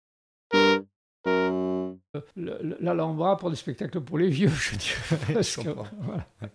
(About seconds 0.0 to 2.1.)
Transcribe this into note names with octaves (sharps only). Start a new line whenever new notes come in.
G2 A#4
F#2 A#4